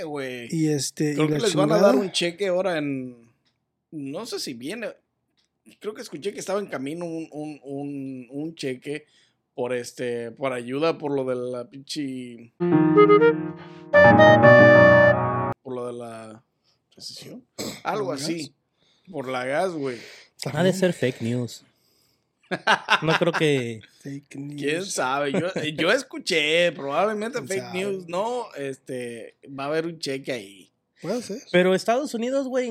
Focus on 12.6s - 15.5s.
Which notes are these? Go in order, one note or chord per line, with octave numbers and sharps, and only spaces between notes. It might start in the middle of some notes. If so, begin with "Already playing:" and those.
Already playing: F3
D#3
G#4
G#4
A#4
F#2 D5
A#2
G#2
D#5
A#2
B2 D5
G#2
F#2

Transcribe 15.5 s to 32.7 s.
por lo de la recesión. Algo así. Por la gas, güey. Ha de ser fake news. No creo que. Fake news. ¿Quién sabe? Yo, yo escuché, probablemente ¿Quién fake sabe? news, no, este, va a haber un cheque ahí. Puede ser. Pero Estados Unidos, güey,